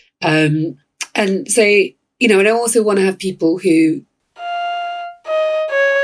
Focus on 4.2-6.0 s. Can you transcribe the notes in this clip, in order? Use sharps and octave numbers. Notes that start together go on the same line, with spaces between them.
F5
D#5
C#5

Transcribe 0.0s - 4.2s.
Um, and so, you know, and I also want to have people who